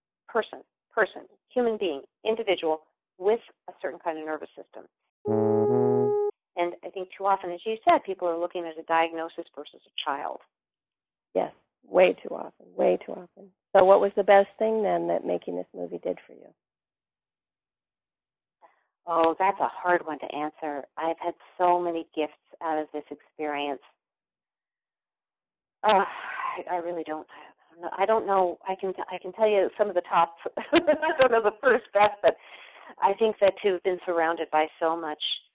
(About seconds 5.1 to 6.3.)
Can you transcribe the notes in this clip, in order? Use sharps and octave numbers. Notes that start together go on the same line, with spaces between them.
A2 G#4
B2